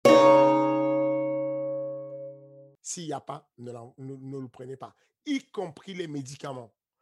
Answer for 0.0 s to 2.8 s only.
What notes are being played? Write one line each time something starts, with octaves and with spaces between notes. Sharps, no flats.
C#3 D#4 C#5